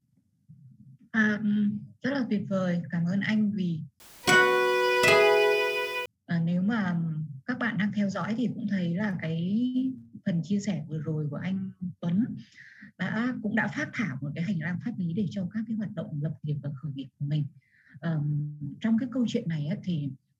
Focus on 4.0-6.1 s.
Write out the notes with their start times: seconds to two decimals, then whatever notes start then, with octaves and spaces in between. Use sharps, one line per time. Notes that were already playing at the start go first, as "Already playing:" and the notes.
4.27 F#4 B4 F#5
5.03 G#4 E5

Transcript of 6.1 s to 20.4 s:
à, nếu mà các bạn đang theo dõi thì cũng thấy là cái phần chia sẻ vừa rồi của anh Tuấn đã cũng đã phát thảo một cái hành lang pháp lý để cho các cái hoạt động lập nghiệp và khởi nghiệp của mình. Um, trong cái câu chuyện này thì